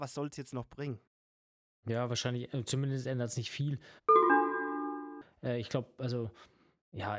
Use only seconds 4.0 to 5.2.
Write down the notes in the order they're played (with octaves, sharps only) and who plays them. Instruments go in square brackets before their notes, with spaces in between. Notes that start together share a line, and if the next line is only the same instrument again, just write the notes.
[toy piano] A4
F#4
F4
D4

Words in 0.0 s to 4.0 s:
was soll es jetzt noch bringen? Ja, wahrscheinlich, äh, zumindest ändert es nicht viel.